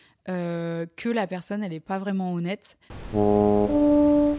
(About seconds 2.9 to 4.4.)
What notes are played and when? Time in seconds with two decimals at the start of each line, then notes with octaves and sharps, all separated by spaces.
3.14 G#2
3.69 D4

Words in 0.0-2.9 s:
que la personne, elle est pas vraiment honnête.